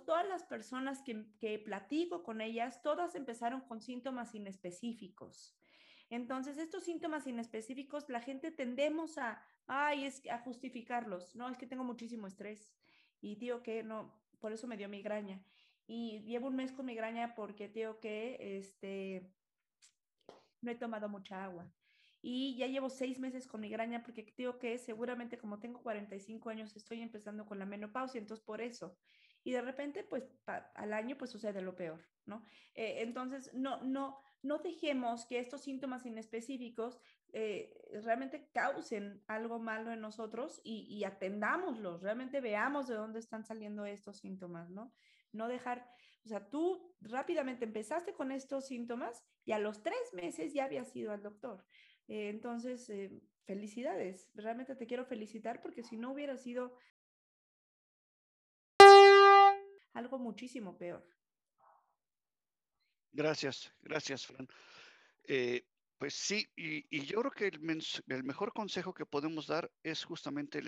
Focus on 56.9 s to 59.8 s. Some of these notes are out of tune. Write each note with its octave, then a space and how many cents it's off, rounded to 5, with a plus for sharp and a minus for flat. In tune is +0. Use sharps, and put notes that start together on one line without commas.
G4 +20